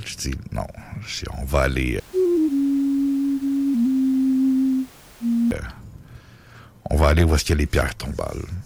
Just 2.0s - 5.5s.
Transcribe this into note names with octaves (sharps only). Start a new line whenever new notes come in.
F#4
F4
D#4
C#4
C#4
A#3
C4
A#3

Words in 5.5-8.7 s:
euh, on va aller où est-ce qu'il y a les pierres tombales.